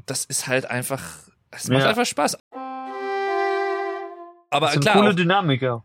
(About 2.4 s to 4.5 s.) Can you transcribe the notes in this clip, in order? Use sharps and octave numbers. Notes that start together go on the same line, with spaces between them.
C4
G4
F4